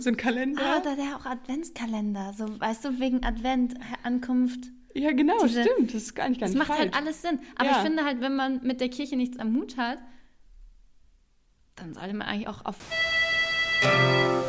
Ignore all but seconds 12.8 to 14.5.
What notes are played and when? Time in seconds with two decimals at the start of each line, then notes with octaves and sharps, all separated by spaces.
12.90 E5
13.82 C3 F3 G3